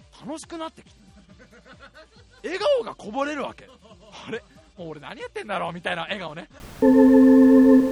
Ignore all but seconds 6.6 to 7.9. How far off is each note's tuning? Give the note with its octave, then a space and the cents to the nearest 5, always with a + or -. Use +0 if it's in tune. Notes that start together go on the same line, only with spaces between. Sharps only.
C4 +5 A4 +10